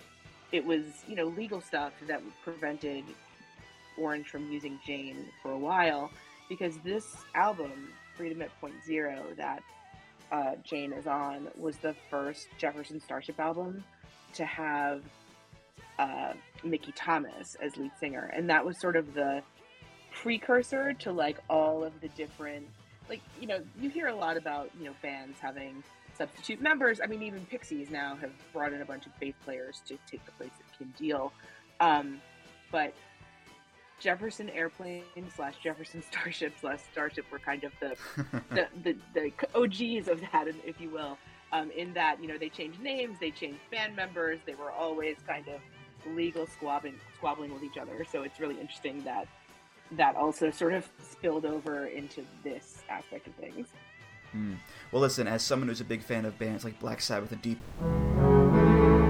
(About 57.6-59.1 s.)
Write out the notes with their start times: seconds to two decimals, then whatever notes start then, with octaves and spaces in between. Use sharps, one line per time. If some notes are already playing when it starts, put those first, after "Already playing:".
57.79 C#2 B2 E3
58.15 C#3 F#3
58.51 C#2 C#3 E3 A3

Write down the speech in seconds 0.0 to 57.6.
it was, you know, legal stuff that prevented Orange from using Jane for a while because this album, Freedom at Point Zero, that uh, Jane is on, was the first Jefferson Starship album to have uh, Mickey Thomas as lead singer, and that was sort of the precursor to like all of the different like you know you hear a lot about you know bands having substitute members. I mean, even Pixies now have brought in a bunch of bass players to take the place of Kim Deal. Um, but Jefferson Airplane slash Jefferson Starship slash Starship were kind of the the, the, the OGs of that, if you will. Um, in that, you know, they changed names, they changed band members, they were always kind of legal squabbling, squabbling with each other. So it's really interesting that that also sort of spilled over into this aspect of things. Hmm. Well, listen, as someone who's a big fan of bands like Black Sabbath and Deep